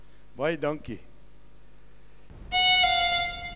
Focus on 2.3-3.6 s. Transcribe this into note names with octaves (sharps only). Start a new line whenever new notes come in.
F#5
F5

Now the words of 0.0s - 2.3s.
Baie dankie.